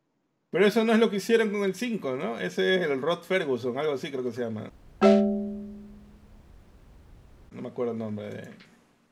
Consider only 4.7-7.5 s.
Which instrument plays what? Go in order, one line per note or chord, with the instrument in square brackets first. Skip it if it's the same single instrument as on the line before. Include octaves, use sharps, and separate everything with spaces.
[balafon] G#3 G4 D5 E5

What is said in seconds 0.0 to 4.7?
Pero eso no es lo que hicieron con el 5, ¿no? Ese es el Rod Ferguson, algo así creo que se llama.